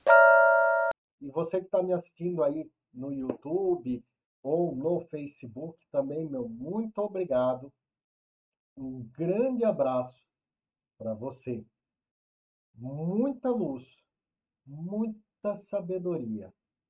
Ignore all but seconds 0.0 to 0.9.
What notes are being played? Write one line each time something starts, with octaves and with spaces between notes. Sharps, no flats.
C#5 D5 E5 A#5 F6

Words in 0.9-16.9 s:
E você que está me assistindo aí no YouTube ou no Facebook também, meu muito obrigado. Um grande abraço para você. Muita luz, muita sabedoria